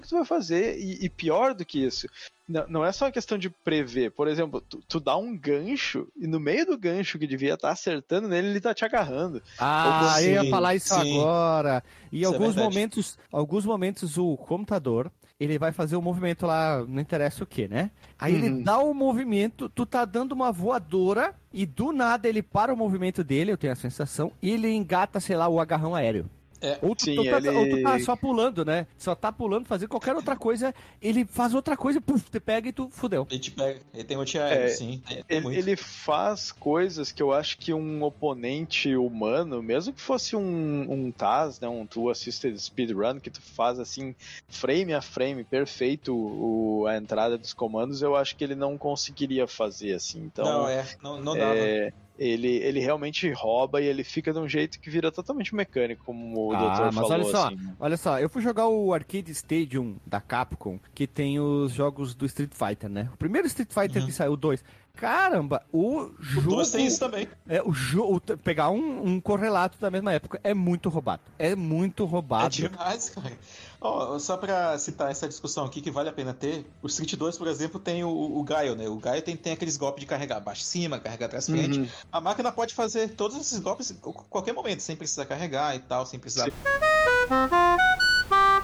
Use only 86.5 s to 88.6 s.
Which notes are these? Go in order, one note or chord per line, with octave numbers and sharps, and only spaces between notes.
C#5
D#5
B4
C4
F4
F#5
F#6
G4